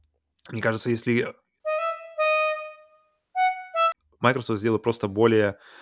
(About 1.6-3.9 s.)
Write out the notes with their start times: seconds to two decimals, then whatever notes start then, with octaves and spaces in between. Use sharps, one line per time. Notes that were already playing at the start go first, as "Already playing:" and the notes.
1.65 D#5
1.78 E5
2.17 D#5
3.35 F#5
3.74 E5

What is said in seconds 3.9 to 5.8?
Microsoft сделает просто более